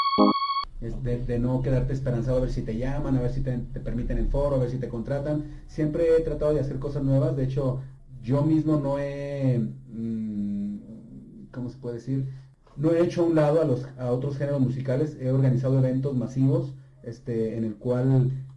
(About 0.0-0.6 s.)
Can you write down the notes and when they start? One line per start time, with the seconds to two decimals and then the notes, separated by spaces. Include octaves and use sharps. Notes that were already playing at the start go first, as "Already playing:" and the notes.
Already playing: C#6
0.18 G#3 C4 D#4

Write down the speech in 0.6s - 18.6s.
es de, de no quedarte esperanzado a ver si te llaman, a ver si te, te permiten el foro, a ver si te contratan. Siempre he tratado de hacer cosas nuevas, de hecho yo mismo no he, mm, ¿cómo se puede decir? No he hecho a un lado a, los, a otros géneros musicales, he organizado eventos masivos este, en el cual